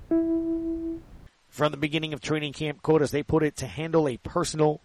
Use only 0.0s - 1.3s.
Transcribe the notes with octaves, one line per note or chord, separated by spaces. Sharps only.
E4